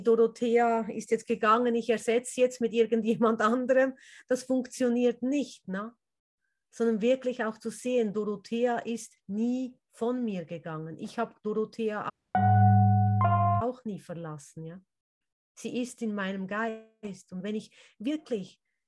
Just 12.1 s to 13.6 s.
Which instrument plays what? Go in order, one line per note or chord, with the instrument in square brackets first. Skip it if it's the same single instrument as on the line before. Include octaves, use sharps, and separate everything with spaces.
[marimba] G#2 G3 [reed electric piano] F#5
[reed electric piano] F5 C6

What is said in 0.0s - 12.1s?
Dorothea ist jetzt gegangen, ich ersetze jetzt mit irgendjemand anderem. Das funktioniert nicht, ne? sondern wirklich auch zu sehen, Dorothea ist nie von mir gegangen. Ich habe Dorothea